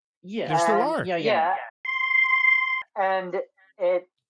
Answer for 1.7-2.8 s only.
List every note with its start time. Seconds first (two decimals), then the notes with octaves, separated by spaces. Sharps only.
1.85 C6